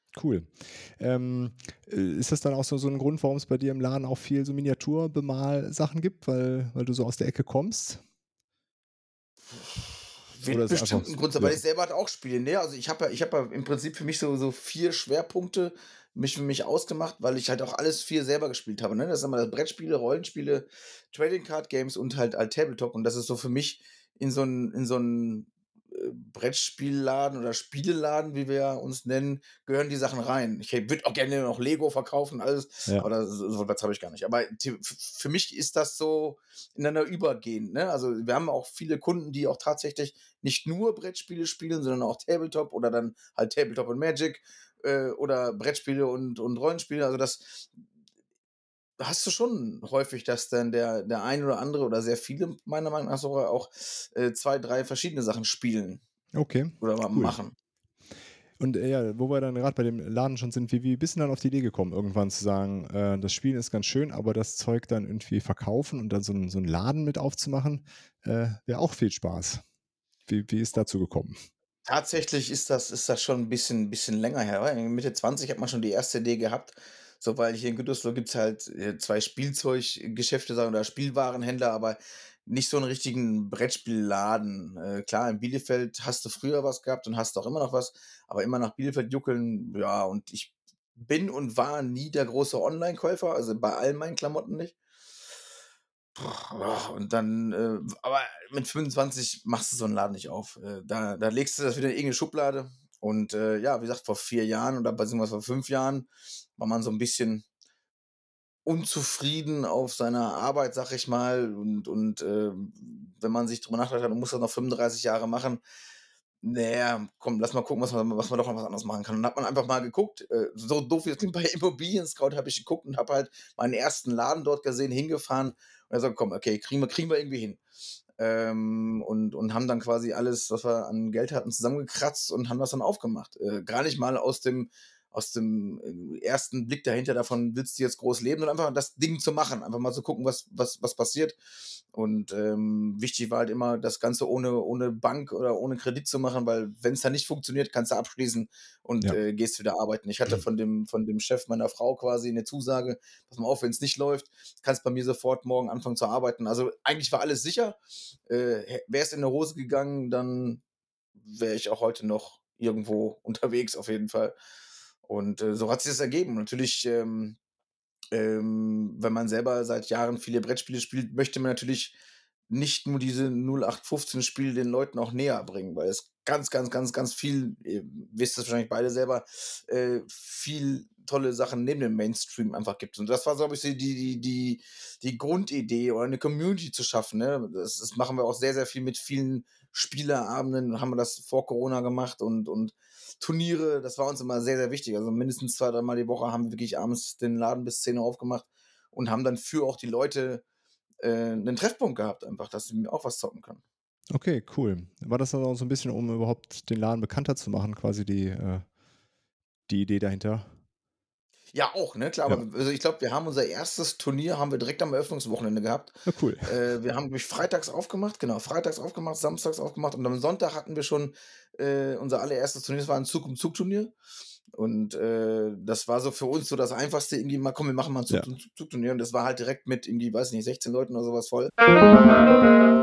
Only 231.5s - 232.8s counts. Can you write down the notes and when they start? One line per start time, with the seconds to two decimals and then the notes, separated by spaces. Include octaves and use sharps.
231.59 A#3
231.67 F3
231.76 D#4
231.81 G#3
231.92 C3 A3
232.04 A3
232.09 D#3
232.17 A#3
232.26 B3 C4
232.42 G#3 A#3
232.59 C3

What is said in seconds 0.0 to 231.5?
Cool. Ähm, äh, ist das dann auch so, so ein Grund, warum es bei dir im Laden auch viel so Miniaturbemal-Sachen gibt, weil, weil du so aus der Ecke kommst? Wird bestimmt ein Grund sein, weil ich selber halt auch spiele. Ne? Also ich habe ja, ich habe ja im Prinzip für mich so, so vier Schwerpunkte mich für mich ausgemacht, weil ich halt auch alles vier selber gespielt habe. Ne? Das sind mal Brettspiele, Rollenspiele, Trading Card Games und halt, halt Tabletop. Und das ist so für mich in so ein, in so ein Brettspielladen oder Spieleladen, wie wir uns nennen, gehören die Sachen rein. Ich würde auch gerne noch Lego verkaufen, alles, ja. aber so, so habe ich gar nicht. Aber für mich ist das so ineinander übergehend. Ne? Also wir haben auch viele Kunden, die auch tatsächlich nicht nur Brettspiele spielen, sondern auch Tabletop oder dann halt Tabletop und Magic äh, oder Brettspiele und, und Rollenspiele. Also das, hast du schon häufig, dass dann der, der ein oder andere oder sehr viele, meiner Meinung nach, sogar auch äh, zwei, drei verschiedene Sachen spielen. Okay. Oder cool. machen. Und äh, ja, wo wir dann gerade bei dem Laden schon sind, wie, wie bist du dann auf die Idee gekommen, irgendwann zu sagen, äh, das Spielen ist ganz schön, aber das Zeug dann irgendwie verkaufen und dann so, ein, so einen Laden mit aufzumachen, äh, wäre auch viel Spaß. Wie, wie ist dazu gekommen? Tatsächlich ist das, ist das schon ein bisschen, bisschen länger her. Mitte 20 hat man schon die erste Idee gehabt, so, weil hier in Gütersloh gibt es halt äh, zwei Spielzeuggeschäfte oder Spielwarenhändler, aber nicht so einen richtigen Brettspielladen. Äh, klar, in Bielefeld hast du früher was gehabt und hast auch immer noch was, aber immer nach Bielefeld juckeln, ja, und ich bin und war nie der große Online-Käufer, also bei all meinen Klamotten nicht. Und dann, äh, aber mit 25 machst du so einen Laden nicht auf. Äh, da, da legst du das wieder in irgendeine Schublade. Und äh, ja, wie gesagt, vor vier Jahren oder beziehungsweise vor fünf Jahren war man so ein bisschen unzufrieden auf seiner Arbeit, sag ich mal. Und, und äh, wenn man sich drüber nachdenkt, man muss das noch 35 Jahre machen. Naja, komm, lass mal gucken, was man, was man doch noch was anderes machen kann. Und dann hat man einfach mal geguckt, äh, so doof wie es klingt, bei Immobilien Scout habe ich geguckt und habe halt meinen ersten Laden dort gesehen, hingefahren und er sagt, komm, okay, kriegen wir, kriegen wir irgendwie hin. Ähm, und, und haben dann quasi alles, was wir an Geld hatten, zusammengekratzt und haben das dann aufgemacht. Äh, gar nicht mal aus dem aus dem äh, ersten Blick dahinter davon willst du jetzt groß leben und einfach das Ding zu machen, einfach mal zu gucken, was, was, was passiert. Und ähm, wichtig war halt immer, das Ganze ohne, ohne Bank oder ohne Kredit zu machen, weil wenn es dann nicht funktioniert, kannst du abschließen und ja. äh, gehst wieder arbeiten. Ich hatte mhm. von dem, von dem Chef meiner Frau quasi eine Zusage, pass mal auf, wenn es nicht läuft, kannst bei mir sofort morgen anfangen zu arbeiten. Also eigentlich war alles sicher. Äh, Wäre es in eine Hose gegangen, dann wäre ich auch heute noch irgendwo unterwegs auf jeden Fall. Und äh, so hat sich das ergeben. Natürlich, ähm, ähm, wenn man selber seit Jahren viele Brettspiele spielt, möchte man natürlich nicht nur diese 0815-Spiele den Leuten auch näher bringen, weil es ganz, ganz, ganz, ganz viel, ihr wisst es wahrscheinlich beide selber, äh, viel tolle Sachen neben dem Mainstream einfach gibt. Und das war, glaube ich, die, die, die, die Grundidee oder eine Community zu schaffen. Ne? Das, das machen wir auch sehr, sehr viel mit vielen Spielerabenden, haben wir das vor Corona gemacht und, und Turniere, das war uns immer sehr, sehr wichtig. Also mindestens zwei, dreimal die Woche haben wir wirklich abends den Laden bis 10 Uhr aufgemacht und haben dann für auch die Leute äh, einen Treffpunkt gehabt, einfach, dass sie auch was zocken können. Okay, cool. War das dann auch so ein bisschen, um überhaupt den Laden bekannter zu machen, quasi die, äh, die Idee dahinter? Ja, auch, ne, klar. Ja. Aber also ich glaube, wir haben unser erstes Turnier haben wir direkt am Eröffnungswochenende gehabt. Ja, cool. Äh, wir haben mich freitags aufgemacht, genau, freitags aufgemacht, samstags aufgemacht und am Sonntag hatten wir schon äh, unser allererstes Turnier, das war ein Zug um Zug Turnier. Und äh, das war so für uns so das Einfachste, irgendwie mal, komm, wir machen mal ein Zug, ja. Zugturnier. Und das war halt direkt mit irgendwie, weiß nicht, 16 Leuten oder sowas voll.